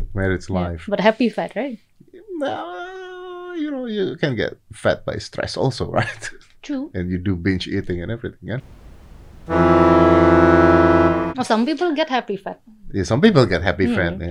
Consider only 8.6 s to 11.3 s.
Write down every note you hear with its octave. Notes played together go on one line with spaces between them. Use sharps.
F2 E3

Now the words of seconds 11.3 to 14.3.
Oh, some people get happy fat. Yeah, some people get happy Hmm, fat, yeah.